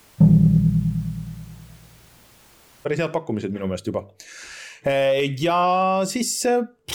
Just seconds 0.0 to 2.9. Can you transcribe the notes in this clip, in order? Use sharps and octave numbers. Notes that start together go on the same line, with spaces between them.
A#1 D#3 E3 G3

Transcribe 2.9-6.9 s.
päris head pakkumised minu meelest juba. ja siis,